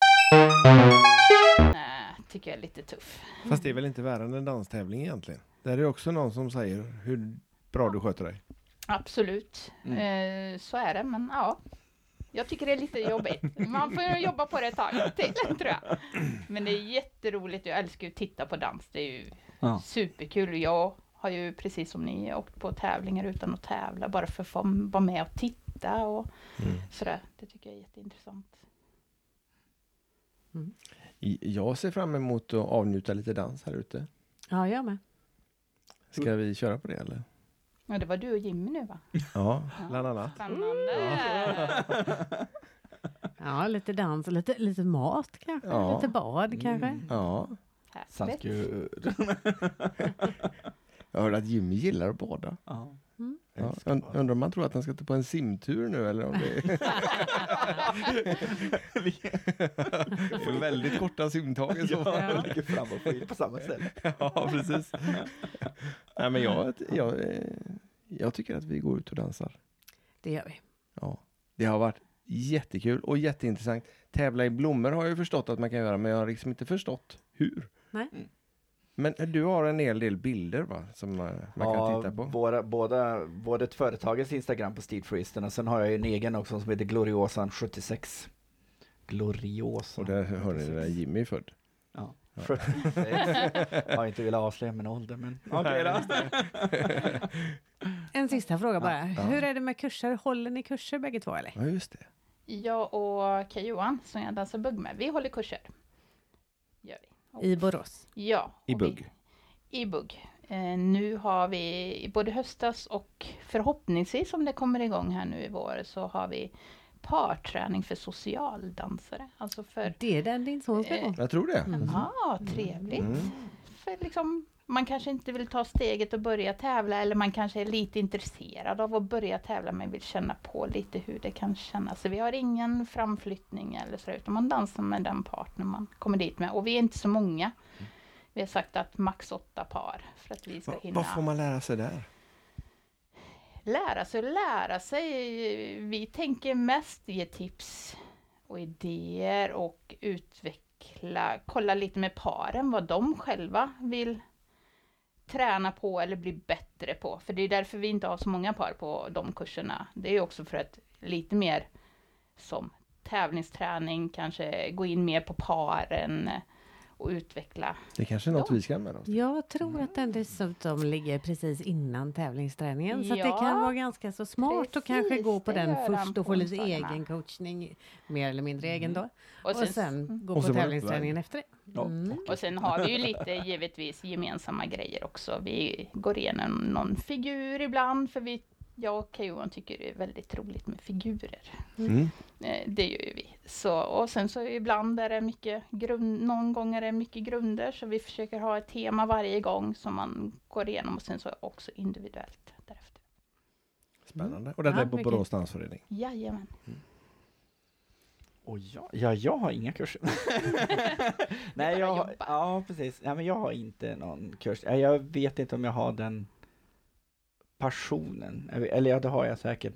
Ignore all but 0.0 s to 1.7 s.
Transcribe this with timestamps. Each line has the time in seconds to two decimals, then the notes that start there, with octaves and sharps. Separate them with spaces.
0.02 G5
0.18 E7
0.32 D#3
0.49 D#6
0.64 C3
0.78 B2
0.91 C#6
1.04 G#5
1.18 G5
1.30 G#4
1.42 E5
1.58 D#2